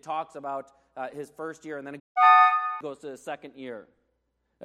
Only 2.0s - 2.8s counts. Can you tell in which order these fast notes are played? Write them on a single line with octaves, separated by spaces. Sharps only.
F#5 D#6 A5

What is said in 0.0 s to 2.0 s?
talks about uh, his first year and then it